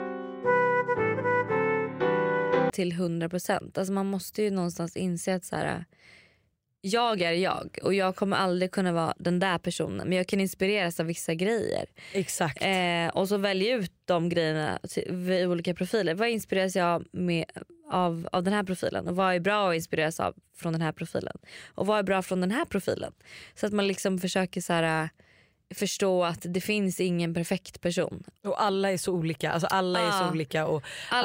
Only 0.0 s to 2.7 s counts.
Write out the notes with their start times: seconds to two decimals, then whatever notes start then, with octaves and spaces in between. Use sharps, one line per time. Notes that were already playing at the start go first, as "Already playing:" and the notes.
Already playing: G3 C4 F#4
0.44 C3 E3 G3 B4
0.87 B4
0.96 A2 E3 G3 D4 A4
1.16 C5
1.23 B4
1.48 D3 F#3 C4 A4
2.00 E3 G3 D4 F#4 B4
2.52 E3 G3 C4 G4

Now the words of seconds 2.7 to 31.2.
till 100%. Alltså man måste ju någonstans inse att så här, jag är jag och jag kommer aldrig kunna vara den där personen men jag kan inspireras av vissa grejer. Exakt. Eh, och så välja ut de grejerna vid olika profiler. Vad inspireras jag med, av, av den här profilen och vad är bra att inspireras av från den här profilen och vad är bra från den här profilen. Så att man liksom försöker så här, förstå att det finns ingen perfekt person. Och alla är så olika. Alltså alla är så Ja. olika och Allas